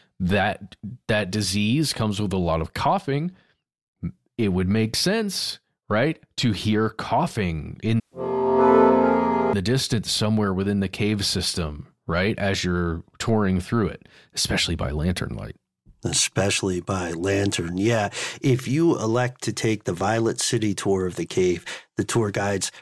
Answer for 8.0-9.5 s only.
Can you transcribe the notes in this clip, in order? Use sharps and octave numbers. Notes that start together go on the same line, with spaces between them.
F2 C3 F3 A#3
A4 B4
G#4 A#4